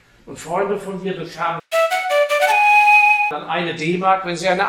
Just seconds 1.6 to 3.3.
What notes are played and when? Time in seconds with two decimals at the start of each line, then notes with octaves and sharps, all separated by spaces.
1.72 E5
1.91 F#5
2.10 D5
2.29 D5
2.41 F#5
2.48 A5
2.51 G#5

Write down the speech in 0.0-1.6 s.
Und Freunde von mir bekamen